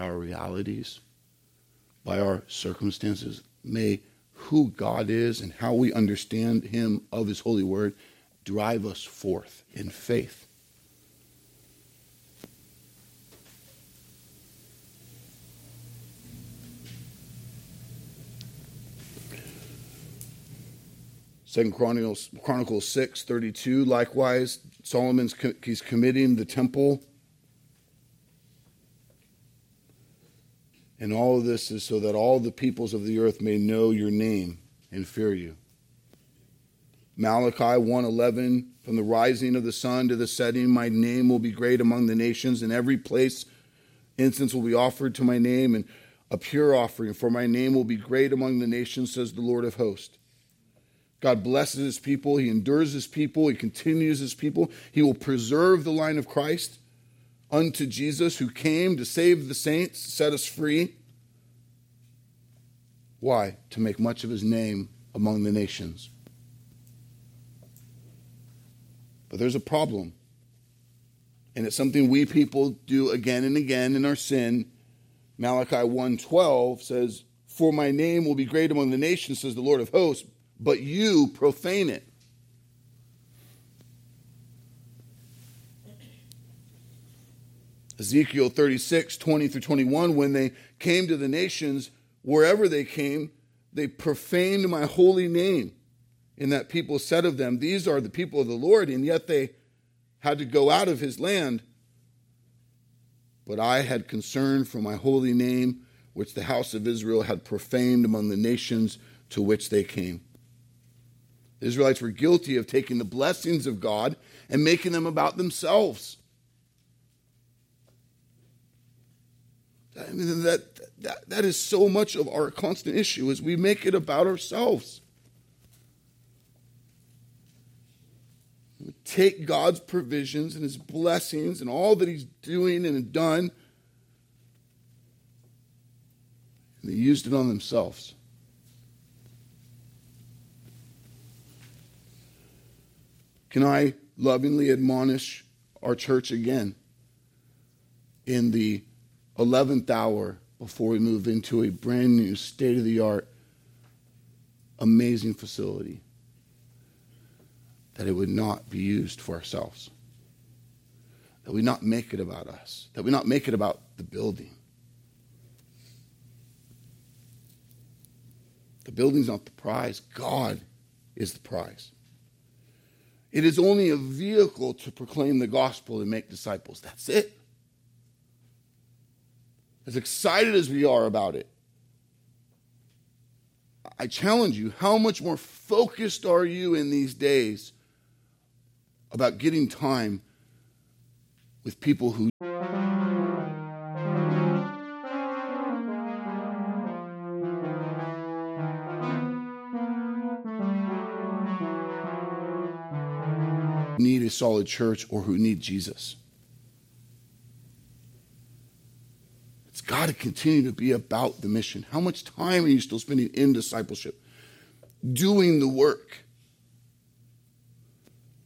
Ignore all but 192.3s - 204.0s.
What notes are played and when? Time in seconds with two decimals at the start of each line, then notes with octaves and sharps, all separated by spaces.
192.40 F3
192.60 F#3
192.72 G3
192.79 F#3
192.99 F3
193.18 E3
193.37 D#3
193.94 F3
194.05 G3
194.14 F#3
194.28 C#4
194.33 C4
194.52 D4
194.81 D4
195.03 C4
195.10 C#4
195.29 C4
195.48 B3
195.69 A#3
195.87 G#3
196.06 G#3
196.25 G3
196.83 F3
197.41 E3
197.61 D#3
197.80 D#3
197.99 E3
198.56 D#3
198.71 E3
198.86 F3
199.00 B3
199.08 C4
199.14 B3
199.73 A#3
200.44 A3
200.59 G3
200.74 G3
200.88 F#3
201.46 F#3
201.60 E3
201.89 E3
202.04 F3
202.62 E3
202.91 D3
203.09 D3
203.19 D#3
203.38 E3
203.58 D#3
203.69 D#3
203.77 D3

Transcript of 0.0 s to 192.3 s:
our realities, by our circumstances. May who God is and how we understand Him of His holy word drive us forth in faith. Second Chronicles, Chronicles 6, 32, likewise, Solomon's he's committing the temple. And all of this is so that all the peoples of the earth may know your name and fear you. Malachi 1:11 from the rising of the sun to the setting my name will be great among the nations and every place incense will be offered to my name and a pure offering for my name will be great among the nations says the Lord of hosts God blesses his people. He endures his people. He continues his people. He will preserve the line of Christ unto Jesus, who came to save the saints, set us free. Why? To make much of his name among the nations. But there's a problem. And it's something we people do again and again in our sin. Malachi 1:12 says, "For my name will be great among the nations," says the Lord of hosts, but you profane it. Ezekiel 36, 20 through 21, when they came to the nations, wherever they came, they profaned my holy name. In that people said of them, These are the people of the Lord, and yet they had to go out of his land. But I had concern for my holy name, which the house of Israel had profaned among the nations to which they came. The Israelites were guilty of taking the blessings of God and making them about themselves. I mean, that, that, that is so much of our constant issue is we make it about ourselves. We take God's provisions and his blessings and all that he's doing and done, and they used it on themselves. Can I lovingly admonish our church again in the 11th hour before we move into a brand new, state of the art, amazing facility? That it would not be used for ourselves. That we not make it about us. That we not make it about the building. The building's not the prize. God is the prize. It is only a vehicle to proclaim the gospel and make disciples. That's it. As excited as we are about it, I challenge you how much more focused are you in these days about getting time with people who